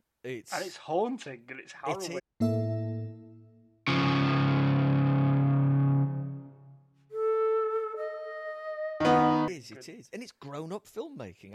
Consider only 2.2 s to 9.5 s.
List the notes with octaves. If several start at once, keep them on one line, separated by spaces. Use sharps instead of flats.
A2 A#3 E4 A4 E5
C#3 F3
A4
D#5
D#3 B3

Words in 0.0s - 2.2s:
It's And it's haunting and it's it harrowing.